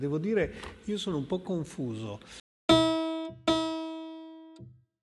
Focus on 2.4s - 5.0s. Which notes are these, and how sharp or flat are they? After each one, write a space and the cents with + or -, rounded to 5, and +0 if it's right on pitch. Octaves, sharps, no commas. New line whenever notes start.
E4 -35
E4 -40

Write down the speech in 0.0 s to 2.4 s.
Devo dire, io sono un po' confuso